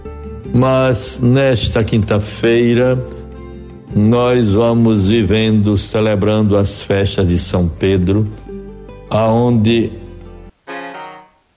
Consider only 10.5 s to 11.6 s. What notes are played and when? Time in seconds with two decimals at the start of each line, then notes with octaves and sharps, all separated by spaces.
10.68 C#3 F3
10.93 D#3 F#3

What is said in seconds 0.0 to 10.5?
Mas nesta quinta-feira, nós vamos vivendo, celebrando as festas de São Pedro, aonde